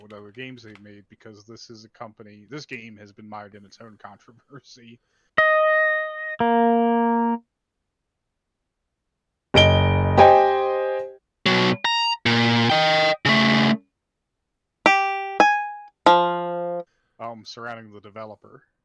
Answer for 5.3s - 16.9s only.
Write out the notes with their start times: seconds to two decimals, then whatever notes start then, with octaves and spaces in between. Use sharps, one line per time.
5.38 D#5
6.40 A#3
9.54 F#1 D#5 D7 G7
10.18 G4 C5 D#5 G5 G#5
11.46 B2 F#3
11.85 A#5
12.26 A#2
12.70 D#5 G5
13.25 C#3 A3
14.86 G4
15.40 G#5
16.06 F3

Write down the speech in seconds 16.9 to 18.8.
um, surrounding the developer.